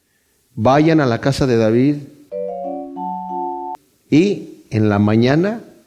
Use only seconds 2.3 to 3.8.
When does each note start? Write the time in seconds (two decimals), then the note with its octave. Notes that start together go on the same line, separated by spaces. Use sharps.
2.32 F#3 B4 D5
2.48 C#5 F5
2.64 C#4 F4 D5 F#5
2.96 F#3 F#5 A5
3.29 C#4 F4 F#5 A5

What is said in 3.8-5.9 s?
y en la mañana